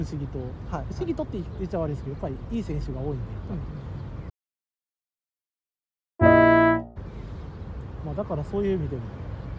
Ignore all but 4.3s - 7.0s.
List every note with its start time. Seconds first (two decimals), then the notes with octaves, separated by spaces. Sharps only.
6.21 A#1 E4 D#5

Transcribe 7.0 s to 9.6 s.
まあ、だからそういう意味でも